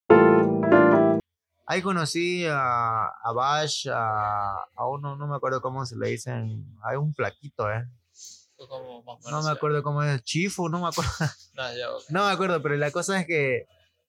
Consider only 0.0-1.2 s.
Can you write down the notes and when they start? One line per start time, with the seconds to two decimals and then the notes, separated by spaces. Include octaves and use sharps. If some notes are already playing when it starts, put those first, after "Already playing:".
0.09 A2 E3 G3 A#3 F4 A4
0.63 E4
0.72 A2 E3 G3 A#3 D4 F4
0.92 E4 G4